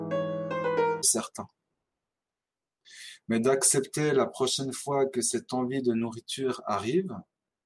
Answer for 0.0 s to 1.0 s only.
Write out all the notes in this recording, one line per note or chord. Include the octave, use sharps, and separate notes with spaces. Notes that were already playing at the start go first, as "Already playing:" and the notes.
Already playing: G#2 E3
C#5
C5
B4
A#4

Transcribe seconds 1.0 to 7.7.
certain. Mais d'accepter la prochaine fois que cette envie de nourriture arrive,